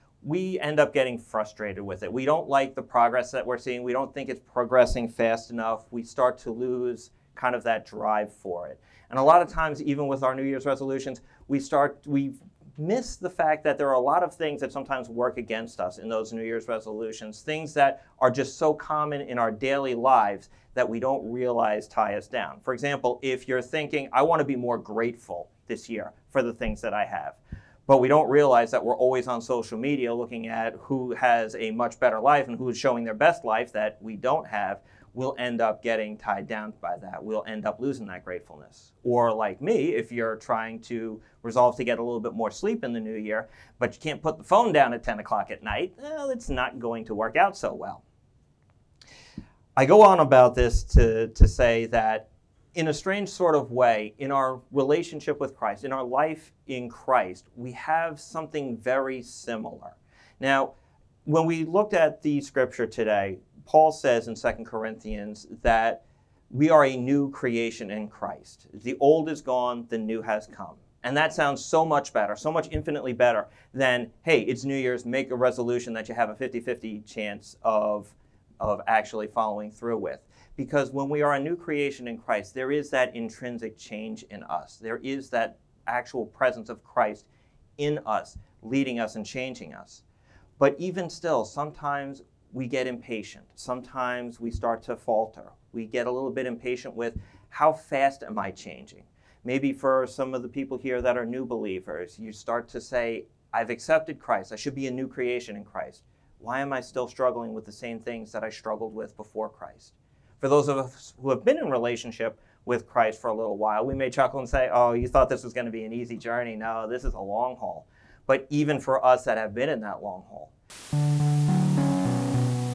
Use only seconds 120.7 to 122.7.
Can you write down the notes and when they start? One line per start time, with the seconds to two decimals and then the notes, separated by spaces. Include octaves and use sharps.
120.93 D3
121.20 D3
121.48 F#3
121.78 C#4
122.05 B2
122.34 B2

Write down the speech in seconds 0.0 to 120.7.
we end up getting frustrated with it. We don't like the progress that we're seeing. We don't think it's progressing fast enough. We start to lose kind of that drive for it. And a lot of times, even with our New Year's resolutions, we start, we miss the fact that there are a lot of things that sometimes work against us in those New Year's resolutions, things that are just so common in our daily lives that we don't realize tie us down. For example, if you're thinking, I want to be more grateful this year for the things that I have, but we don't realize that we're always on social media looking at who has a much better life and who is showing their best life that we don't have, we'll end up getting tied down by that. We'll end up losing that gratefulness. Or, like me, if you're trying to resolve to get a little bit more sleep in the new year, but you can't put the phone down at 10 o'clock at night, well, it's not going to work out so well. I go on about this to, to say that in a strange sort of way, in our relationship with Christ, in our life in Christ, we have something very similar. Now, when we looked at the scripture today, Paul says in 2 Corinthians that we are a new creation in Christ. The old is gone, the new has come. And that sounds so much better, so much infinitely better than, hey, it's New Year's, make a resolution that you have a 50 50 chance of, of actually following through with. Because when we are a new creation in Christ, there is that intrinsic change in us. There is that actual presence of Christ in us, leading us and changing us. But even still, sometimes we get impatient. Sometimes we start to falter. We get a little bit impatient with how fast am I changing? Maybe for some of the people here that are new believers, you start to say, I've accepted Christ. I should be a new creation in Christ. Why am I still struggling with the same things that I struggled with before Christ? For those of us who have been in relationship with Christ for a little while, we may chuckle and say, Oh, you thought this was going to be an easy journey. No, this is a long haul. But even for us that have been in that long haul,